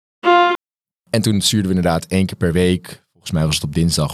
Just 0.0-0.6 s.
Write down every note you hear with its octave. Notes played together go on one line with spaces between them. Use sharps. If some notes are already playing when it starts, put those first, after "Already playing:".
F4